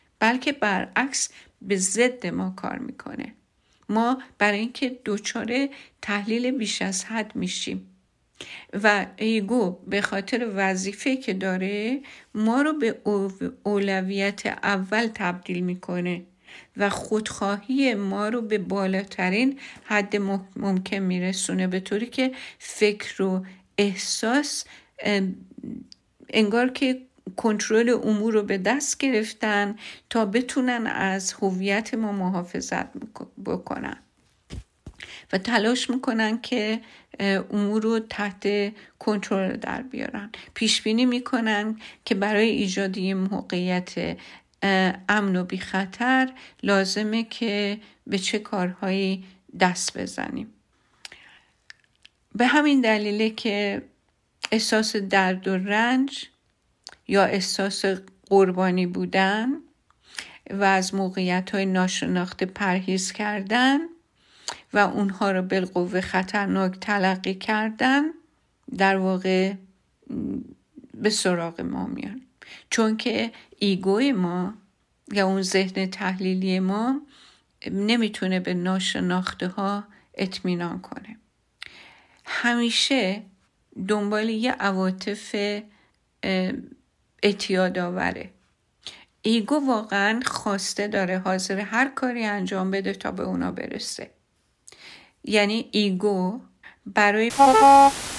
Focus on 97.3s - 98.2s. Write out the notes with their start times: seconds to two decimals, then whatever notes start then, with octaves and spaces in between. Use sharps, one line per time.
97.39 C#4
97.46 C4
97.54 A4
97.61 C#4